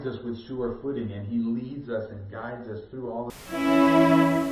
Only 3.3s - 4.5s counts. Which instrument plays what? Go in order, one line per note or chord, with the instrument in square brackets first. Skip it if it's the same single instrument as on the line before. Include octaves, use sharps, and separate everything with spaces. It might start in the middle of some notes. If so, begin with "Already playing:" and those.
[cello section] E3 C#4 E4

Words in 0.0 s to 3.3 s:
us with sure footing and He leads us and guides us through all